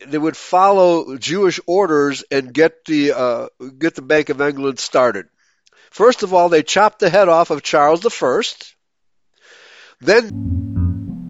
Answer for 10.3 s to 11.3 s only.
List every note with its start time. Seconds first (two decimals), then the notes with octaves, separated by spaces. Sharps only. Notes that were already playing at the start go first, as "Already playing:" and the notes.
Already playing: G#2 F3 A#3 C#4
10.45 F2
10.76 F2
11.07 C3 F3 G#3 B3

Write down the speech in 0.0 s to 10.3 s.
they would follow Jewish orders and get the uh, get the Bank of England started. First of all, they chopped the head off of Charles the First. Then